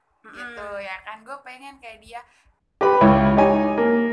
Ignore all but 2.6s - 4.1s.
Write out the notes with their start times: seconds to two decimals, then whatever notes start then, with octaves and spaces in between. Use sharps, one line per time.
2.81 G4 B4 B5
3.01 C#2 E4 C#5 G5
3.37 D#4 G4 C#5 G#5
3.78 A#3